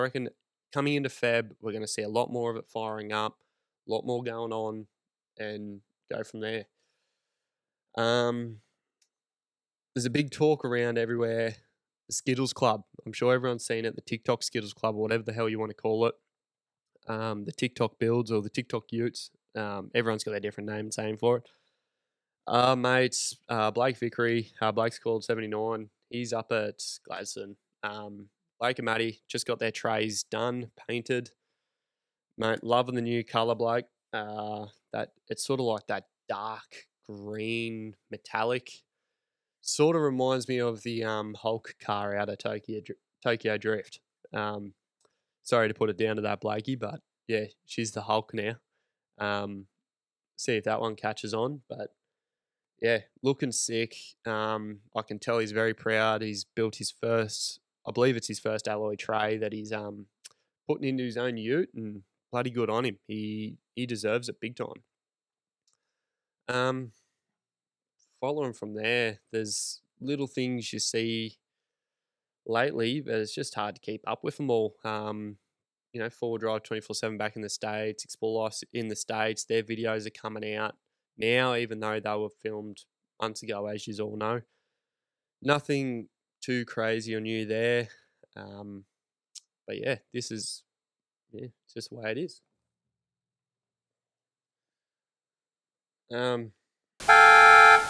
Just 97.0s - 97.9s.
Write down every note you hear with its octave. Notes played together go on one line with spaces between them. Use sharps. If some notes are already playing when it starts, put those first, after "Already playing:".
A4 F5 G5 G#5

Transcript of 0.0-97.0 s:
reckon coming into Feb, we're going to see a lot more of it firing up, a lot more going on, and go from there. Um, there's a big talk around everywhere. The Skittles Club. I'm sure everyone's seen it. The TikTok Skittles Club, or whatever the hell you want to call it. Um, the TikTok builds or the TikTok Utes. Um, everyone's got their different name and saying for it. Uh, mates, uh, Blake Vickery, uh, Blake's called 79. He's up at Gladstone. Um, Blake and Maddie just got their trays done, painted. Mate, loving the new colour, Blake. Uh, that it's sort of like that dark green metallic. Sort of reminds me of the um, Hulk car out of Tokyo Tokyo Drift. Um, sorry to put it down to that Blakey, but yeah, she's the Hulk now. Um, see if that one catches on, but yeah, looking sick. Um, I can tell he's very proud. He's built his first, I believe it's his first alloy tray that he's um putting into his own ute, and bloody good on him. He he deserves it big time. Um, following from there, there's little things you see lately, but it's just hard to keep up with them all. Um, you know, Forward Drive 24 7 back in the States, Explore Life in the States, their videos are coming out now, even though they were filmed months ago, as you all know. Nothing too crazy or new there. Um, but yeah, this is yeah, just the way it is. Um,